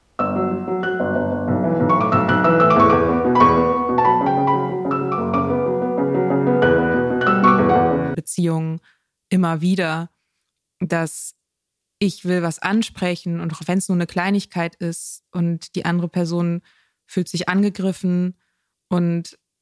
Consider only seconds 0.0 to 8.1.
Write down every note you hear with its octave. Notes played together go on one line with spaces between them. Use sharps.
G1 E6
F#3
F#3
F#3
F#3 F#6
G1
G1
G1
B1
E3
B1
C#6
A2 D6
B1 E6
B1 F#6
E3 E6
A2 E6
D6
E2 C#6
E2 D6
B3
B2
B5
E2 C#6
B3
B3
B2
A5
F#3 B5
C#3
G5
C#3
B5
F#3
F#3
C#3
E6
F#3
D6
F#1
C#3 D6
B3
F#3
B3
C#3
F#3
C#3
B3
E2 F#6
B3
B2
B2
F#6
G3 E6
B2 C#6
D6
E2
F#5
E2
C#3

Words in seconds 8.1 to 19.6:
Beziehungen immer wieder, dass ich will was ansprechen und auch wenn es nur eine Kleinigkeit ist und die andere Person fühlt sich angegriffen und